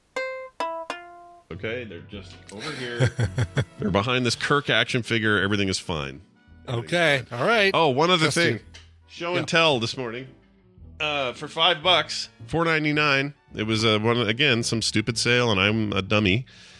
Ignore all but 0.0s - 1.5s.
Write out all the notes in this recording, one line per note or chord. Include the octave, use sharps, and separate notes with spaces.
C5
E4
F4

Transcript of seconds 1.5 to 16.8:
Okay, they're just over here. they're behind this Kirk action figure. Everything is fine. Okay, all right. Oh, one other Justin. thing. Show and tell this morning. Uh, for five bucks, four ninety nine. It was uh, one again some stupid sale, and I'm a dummy.